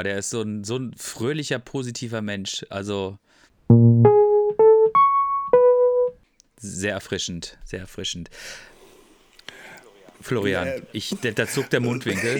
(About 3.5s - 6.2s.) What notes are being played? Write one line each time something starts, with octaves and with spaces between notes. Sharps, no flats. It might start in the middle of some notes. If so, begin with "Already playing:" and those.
A#2
G#4
A4
C#6
B4